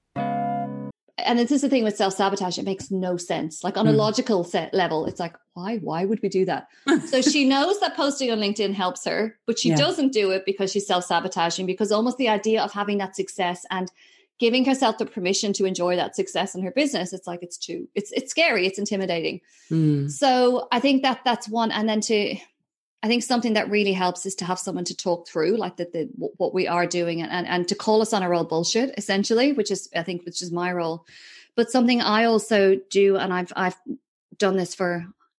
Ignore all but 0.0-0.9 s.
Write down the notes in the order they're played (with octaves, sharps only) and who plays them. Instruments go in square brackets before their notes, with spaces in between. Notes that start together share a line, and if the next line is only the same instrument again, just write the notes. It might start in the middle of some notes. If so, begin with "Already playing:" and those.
[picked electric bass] C#3 G#3 B3 [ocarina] F5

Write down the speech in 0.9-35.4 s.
and this is the thing with self sabotage; it makes no sense. Like on a mm. logical set level, it's like, why? Why would we do that? so she knows that posting on LinkedIn helps her, but she yeah. doesn't do it because she's self sabotaging. Because almost the idea of having that success and giving herself the permission to enjoy that success in her business, it's like it's too, it's it's scary, it's intimidating. Mm. So I think that that's one, and then to I think something that really helps is to have someone to talk through, like that, the, what we are doing, and, and and to call us on our old bullshit, essentially, which is I think which is my role. But something I also do, and I've I've done this for